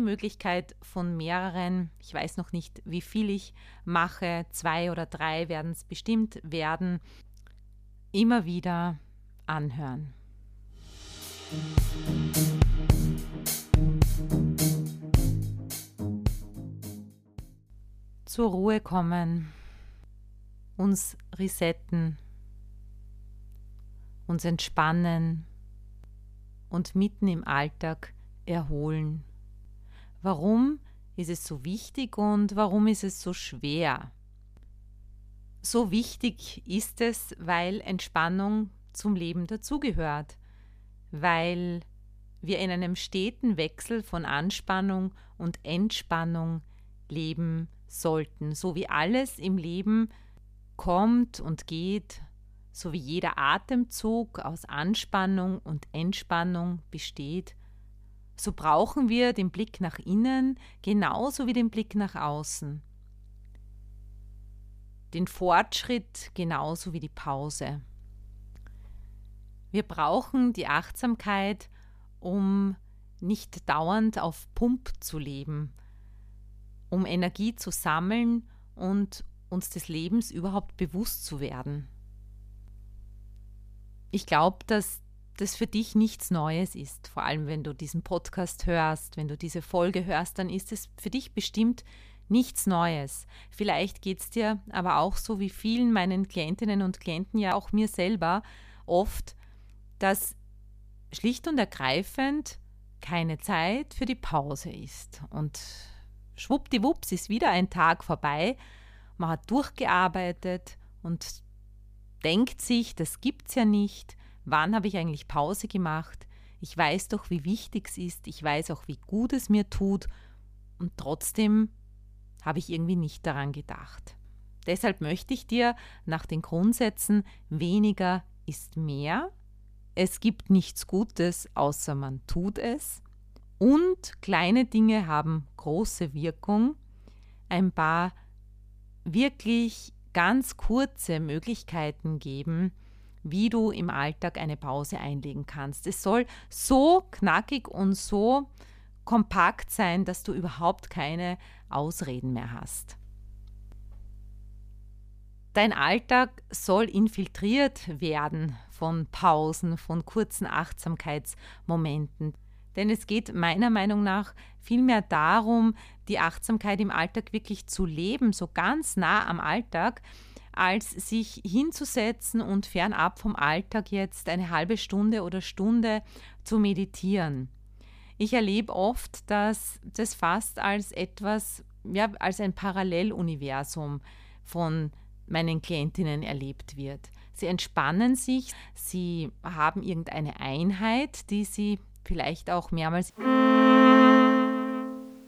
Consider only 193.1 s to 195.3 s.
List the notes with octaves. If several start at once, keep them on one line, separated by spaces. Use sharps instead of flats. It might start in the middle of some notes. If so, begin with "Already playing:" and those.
A3 C4